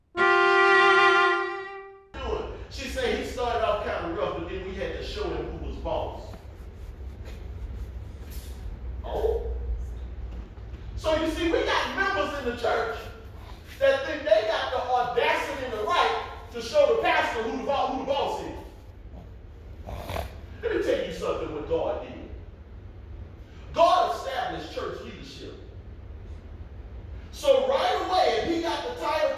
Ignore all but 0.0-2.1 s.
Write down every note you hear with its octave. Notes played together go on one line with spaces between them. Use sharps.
F4 G4